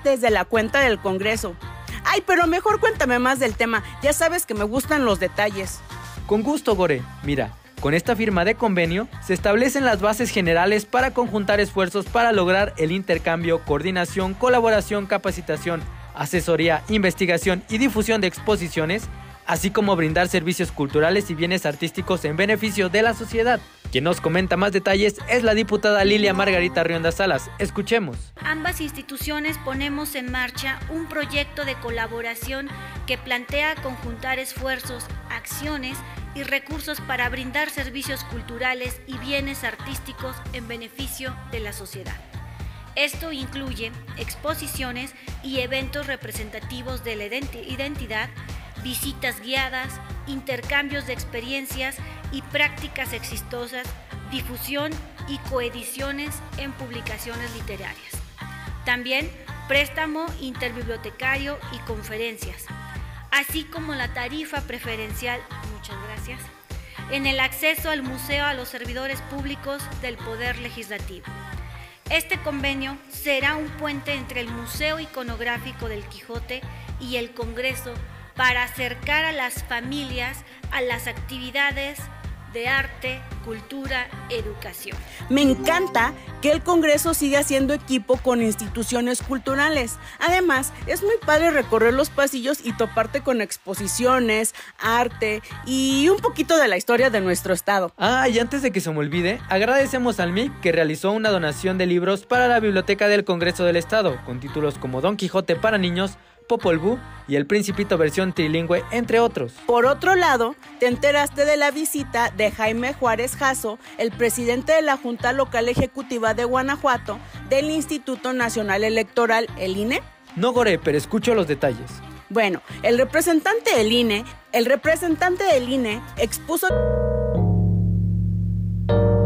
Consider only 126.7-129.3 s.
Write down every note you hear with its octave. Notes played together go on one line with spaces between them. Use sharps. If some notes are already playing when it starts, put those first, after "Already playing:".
Already playing: B1 B2 G#3 A#4 B4 D5 D#5
A#1 G#2 F3
A#1 G#2 F#3 A#4 D5